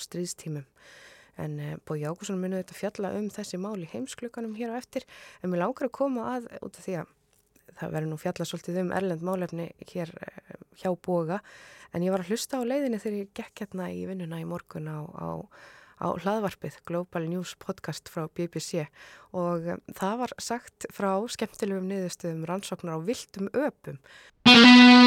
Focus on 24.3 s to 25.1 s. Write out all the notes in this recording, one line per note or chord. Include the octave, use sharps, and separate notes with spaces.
B3
A#3
B3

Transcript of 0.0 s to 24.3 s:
strístímum. En uh, Bói Ágússon munið þetta fjalla um þessi mál í heimsklukanum hér á eftir en mér langar að koma að út af því að það verður nú fjalla svolítið um erlend málefni hér uh, hjá Bóga en ég var að hlusta á leiðinni þegar ég gekk hérna í vinnuna í morgun á, á á hlaðvarpið Global News podcast frá BBC og um, það var sagt frá skemmtilegum niðurstöðum rannsóknar á viltum öpum.